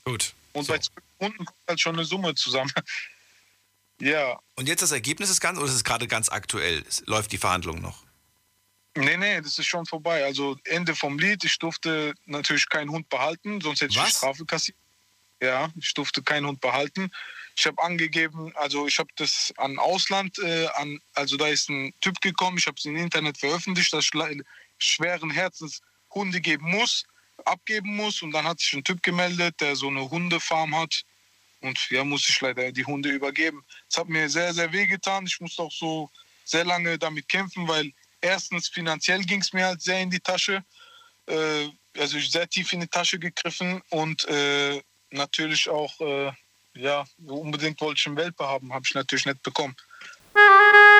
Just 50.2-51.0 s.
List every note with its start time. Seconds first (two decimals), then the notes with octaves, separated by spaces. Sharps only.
50.37 G#4
50.49 G4
50.60 G#4
50.73 G#4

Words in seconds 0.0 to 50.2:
Gut. Und bei zwölf Hunden kommt halt schon eine Summe zusammen. ja. Und jetzt das Ergebnis des Ganzen oder ist es gerade ganz aktuell? Es läuft die Verhandlung noch? Nee, nee, das ist schon vorbei. Also Ende vom Lied. Ich durfte natürlich keinen Hund behalten, sonst hätte ich die Strafe kassiert. Ja, ich durfte keinen Hund behalten. Ich habe angegeben, also ich habe das an Ausland, äh, an, also da ist ein Typ gekommen, ich habe es im Internet veröffentlicht, dass ich schweren Herzens Hunde geben muss, abgeben muss. Und dann hat sich ein Typ gemeldet, der so eine Hundefarm hat. Und ja, musste ich leider die Hunde übergeben. Es hat mir sehr, sehr weh getan. Ich musste auch so sehr lange damit kämpfen, weil erstens finanziell ging es mir halt sehr in die Tasche. Äh, also ich sehr tief in die Tasche gegriffen und äh, natürlich auch, äh, ja, unbedingt wollte ich einen Welpe haben, habe ich natürlich nicht bekommen.